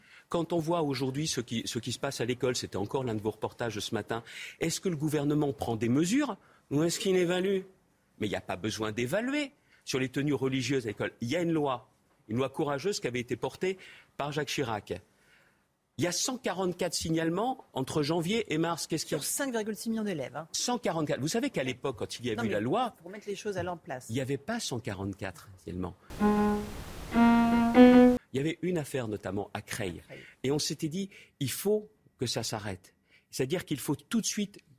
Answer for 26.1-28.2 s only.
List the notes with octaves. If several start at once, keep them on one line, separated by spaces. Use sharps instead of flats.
G#3
A#3
B3